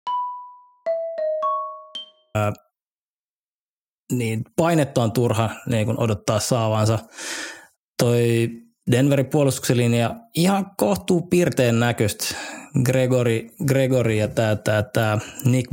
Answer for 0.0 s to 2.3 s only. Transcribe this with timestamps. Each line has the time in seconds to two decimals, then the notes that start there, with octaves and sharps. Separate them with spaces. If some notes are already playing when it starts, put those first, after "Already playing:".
0.07 B5
0.86 E5
1.18 D#5
1.43 C#6
1.95 G7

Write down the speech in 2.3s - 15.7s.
niin painetta on turha niin kun odottaa saavansa. Toi Denverin puolustuksen linja ihan kohtuu piirteen näköistä. Gregory, Gregory ja tämä tää, tää Nick